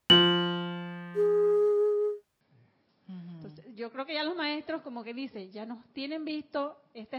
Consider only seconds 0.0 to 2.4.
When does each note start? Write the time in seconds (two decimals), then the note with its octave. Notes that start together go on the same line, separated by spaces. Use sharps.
0.10 F3 F#7
1.16 G#4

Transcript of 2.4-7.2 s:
Entonces, yo creo que ya los maestros como que dicen, ya nos tienen visto este